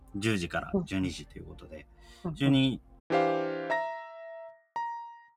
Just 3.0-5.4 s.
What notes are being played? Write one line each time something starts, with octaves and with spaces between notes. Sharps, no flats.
E3 D4 G4 C5 F5
E5 A#5 A#6
A#5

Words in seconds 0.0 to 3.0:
10時から12時ということで、非常に